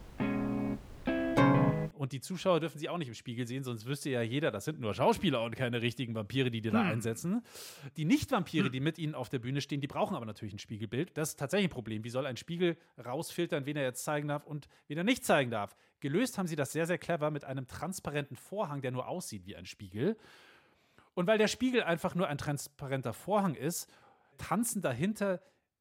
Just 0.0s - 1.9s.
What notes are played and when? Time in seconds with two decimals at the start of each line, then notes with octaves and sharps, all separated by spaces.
0.20 B2 G#3 C#4
1.07 C4 E4
1.37 B1 C#3 C#4 C5
1.54 D#3 G#3 B4